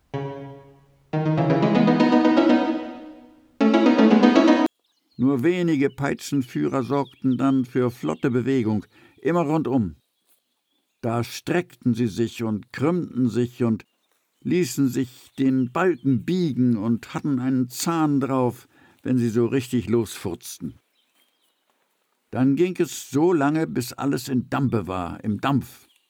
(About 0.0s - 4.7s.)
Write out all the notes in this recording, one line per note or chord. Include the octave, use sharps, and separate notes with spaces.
C#3
D#3
D#3
C#3 E3
C#3 E3
E3 G#3
G#3 B3
B3 D#4
B3 D#4
B3 D#4
B3 D#4
C#4 E4
B3 D#4
A3 C#4
C#4 E4
B3 D#4
A3 C#4
G#3 B3
B3 D#4
C#4 E4
B3 D#4